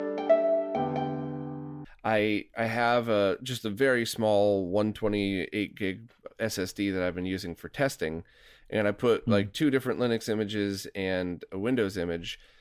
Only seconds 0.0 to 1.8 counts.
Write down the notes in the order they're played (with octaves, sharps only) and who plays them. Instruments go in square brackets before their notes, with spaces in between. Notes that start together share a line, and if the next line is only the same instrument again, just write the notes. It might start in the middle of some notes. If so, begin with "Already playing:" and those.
Already playing: [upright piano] G3 D4 A4 [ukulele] D5
[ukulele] G5
E5
[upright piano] E2 D3 B3 G4 [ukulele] G5
[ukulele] G5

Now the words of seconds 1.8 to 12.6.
I I have a just a very small 128 gig SSD that I've been using for testing, and I put mm. like two different Linux images and a Windows image,